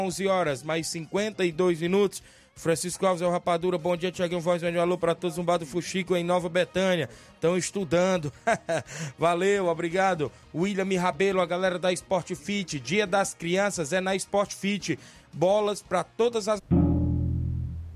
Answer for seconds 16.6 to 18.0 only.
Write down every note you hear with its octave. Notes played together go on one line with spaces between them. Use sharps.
E1 F3 C#4 D4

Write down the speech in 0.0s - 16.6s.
11 horas mais 52 minutos. Francisco Alves é o Rapadura, bom dia, Tiaguinho Voz, um alô para todos, um do Fuxico em Nova Betânia, estão estudando, valeu, obrigado, William Rabelo, a galera da Sport Fit, dia das crianças é na Sport Fit, bolas para todas as